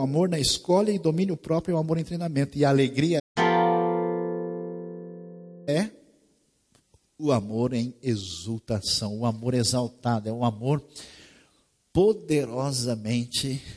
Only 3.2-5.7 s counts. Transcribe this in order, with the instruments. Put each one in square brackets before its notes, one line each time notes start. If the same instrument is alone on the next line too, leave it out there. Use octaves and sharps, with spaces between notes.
[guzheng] F3 B3 F4 G4 A4 A#4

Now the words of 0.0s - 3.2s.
amor na escola e domínio próprio é o amor em treinamento, e a alegria